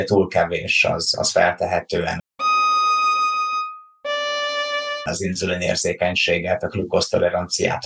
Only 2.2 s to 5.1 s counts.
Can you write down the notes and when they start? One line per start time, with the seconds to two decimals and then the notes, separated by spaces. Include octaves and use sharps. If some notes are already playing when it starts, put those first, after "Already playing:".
2.41 D#6
4.06 D5